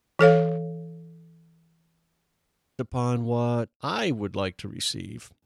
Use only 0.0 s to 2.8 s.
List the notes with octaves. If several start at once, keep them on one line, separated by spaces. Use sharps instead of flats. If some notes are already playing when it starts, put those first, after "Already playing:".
E3 A4 C#5 F5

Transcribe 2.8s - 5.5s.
upon what I would like to receive.